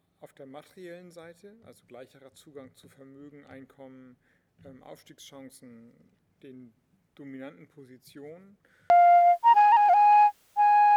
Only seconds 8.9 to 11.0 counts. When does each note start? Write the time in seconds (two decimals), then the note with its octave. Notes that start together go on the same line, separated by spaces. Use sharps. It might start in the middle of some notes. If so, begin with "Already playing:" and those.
Already playing: F5
9.44 A#5
9.55 G#5
9.72 A#5
9.77 G#5
9.89 F5
9.94 G#5
10.57 G#5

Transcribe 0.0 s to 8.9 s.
auf der materiellen Seite, also gleicherer Zugang zu Vermögen, Einkommen, ähm, Aufstiegschancen, den dominanten Positionen